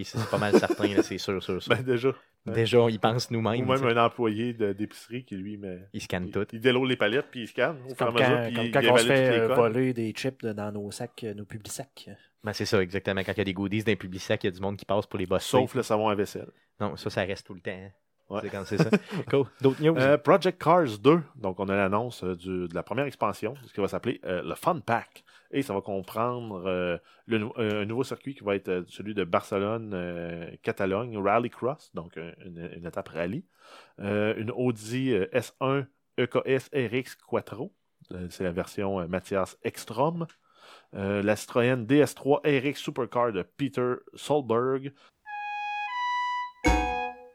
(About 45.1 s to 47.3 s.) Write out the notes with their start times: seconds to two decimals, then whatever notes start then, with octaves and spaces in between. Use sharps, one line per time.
45.28 G#5
45.88 B5
46.65 A#1 B3 D#4 G#5 C#7